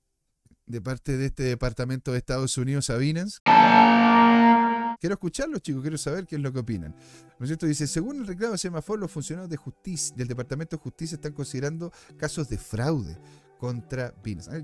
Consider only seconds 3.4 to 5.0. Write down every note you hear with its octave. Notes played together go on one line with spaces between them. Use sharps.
A#3 A5